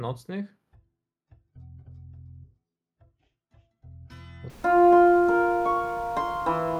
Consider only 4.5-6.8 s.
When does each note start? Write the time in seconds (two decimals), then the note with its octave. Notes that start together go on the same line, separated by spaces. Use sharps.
4.64 F4
4.92 C6
5.28 A#4
5.65 C#6
6.17 C6
6.46 E3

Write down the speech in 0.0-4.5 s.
nocnych? Bo